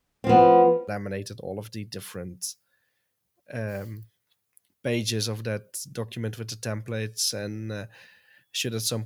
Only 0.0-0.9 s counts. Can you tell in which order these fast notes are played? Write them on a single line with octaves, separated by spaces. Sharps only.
C4 F3 B3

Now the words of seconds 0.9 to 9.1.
laminated all of the different um, pages of that document with the templates, and uh, should at some